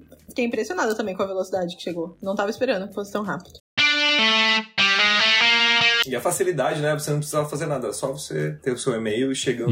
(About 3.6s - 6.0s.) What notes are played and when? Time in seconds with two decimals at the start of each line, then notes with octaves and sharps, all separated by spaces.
3.78 D4
4.19 A3
4.80 G3
4.99 G#3
5.20 A3
5.41 A#3
5.81 A#3